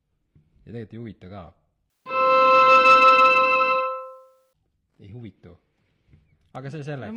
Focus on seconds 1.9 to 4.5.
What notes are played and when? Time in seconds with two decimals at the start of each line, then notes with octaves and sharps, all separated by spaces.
2.11 C5 E6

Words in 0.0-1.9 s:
ja tegelikult ei huvita ka.